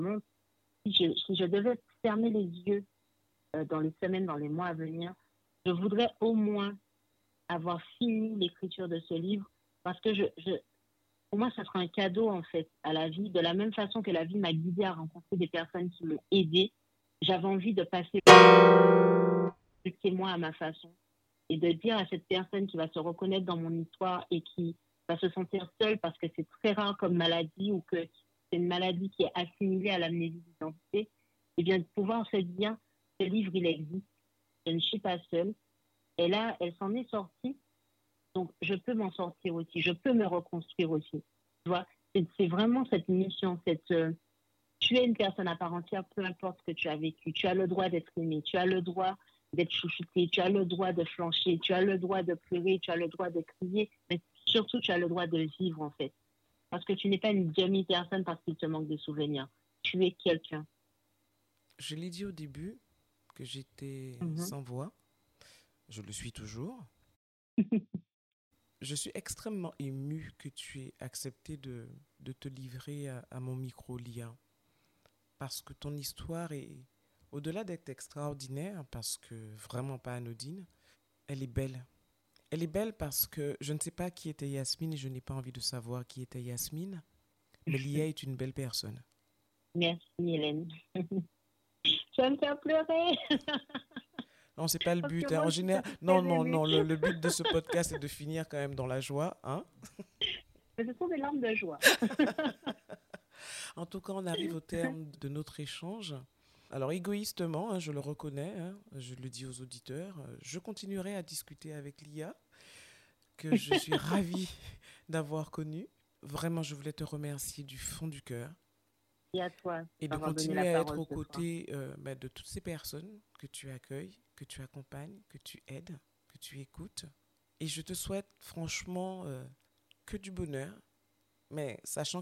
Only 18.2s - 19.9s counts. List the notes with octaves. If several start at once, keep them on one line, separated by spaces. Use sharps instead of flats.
F3 G3 F#4 A#4 B4